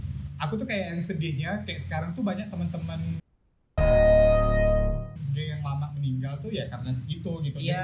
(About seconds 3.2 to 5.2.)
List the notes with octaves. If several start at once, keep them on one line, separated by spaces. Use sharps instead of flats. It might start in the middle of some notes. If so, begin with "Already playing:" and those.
D1 D#5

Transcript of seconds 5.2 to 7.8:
yang lama meninggal tuh ya karena itu gitu jadi Iya.